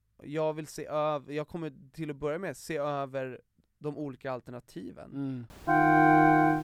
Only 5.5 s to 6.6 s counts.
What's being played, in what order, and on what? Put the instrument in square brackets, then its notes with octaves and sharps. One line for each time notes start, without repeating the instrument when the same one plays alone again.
[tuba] D#3 [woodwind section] F4 F#5 G5